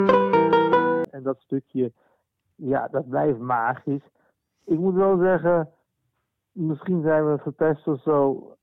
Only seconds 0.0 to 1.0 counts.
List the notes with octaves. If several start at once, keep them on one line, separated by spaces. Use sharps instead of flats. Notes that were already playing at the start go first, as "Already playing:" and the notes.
Already playing: G3
C5
B4
E3 A#4
A#4
B3 B4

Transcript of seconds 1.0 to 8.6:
En dat stukje, ja, dat blijft magisch. Ik moet wel zeggen, misschien zijn we verpest of zo.